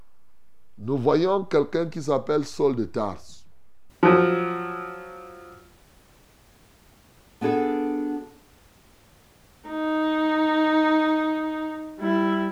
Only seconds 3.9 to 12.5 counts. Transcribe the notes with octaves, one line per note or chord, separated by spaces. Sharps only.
F3 F#3
B3 D4 F#4 G#4 A4
D#4
G3 E4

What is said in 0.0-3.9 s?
Nous voyons quelqu'un qui s'appelle Saul de Tars,